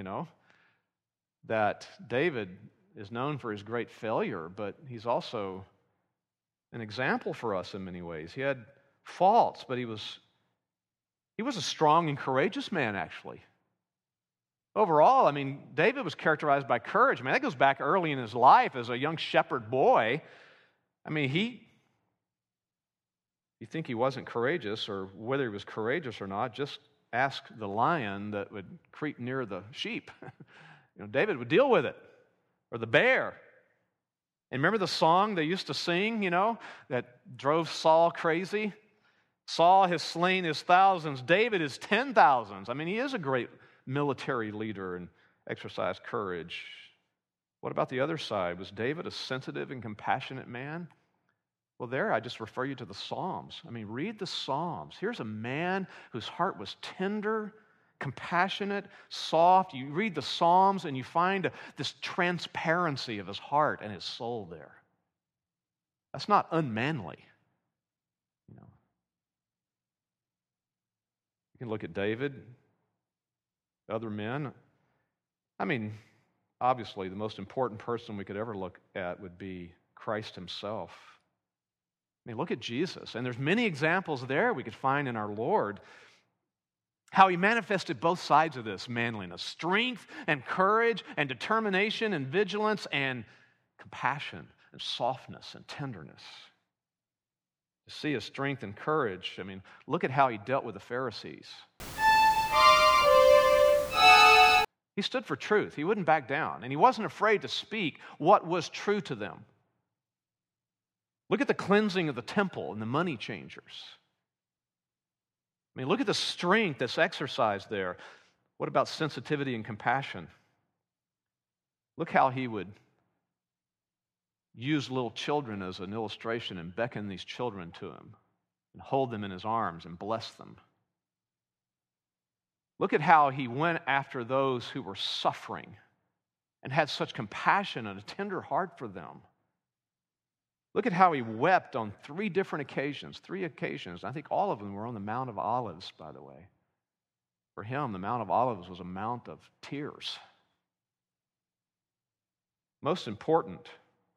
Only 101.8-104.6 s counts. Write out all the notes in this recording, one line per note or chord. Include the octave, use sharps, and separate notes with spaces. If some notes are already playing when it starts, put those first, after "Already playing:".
A5
D#5 C6 D6 F6
C5 D5
A4 F#5 G#5 D#6 E6